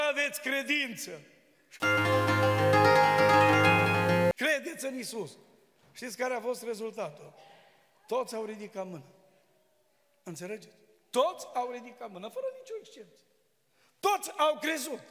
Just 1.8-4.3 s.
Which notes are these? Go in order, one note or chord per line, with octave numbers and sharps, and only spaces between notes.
G#2 F5
G#2
F4
C4
G#2 F4
C4
D#3
G#2 G#4
G#2 A#4
G#4
C4
G#2 A#4
G#2 G#4
D#5
D#3 F5
F2 G#5
F2
G#5
F3
F3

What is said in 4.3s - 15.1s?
credeți în Isus. Știți care a fost rezultatul? Toți au ridicat mână. Înțelegeți? Toți au ridicat mână, fără nicio excepție. Toți au crezut.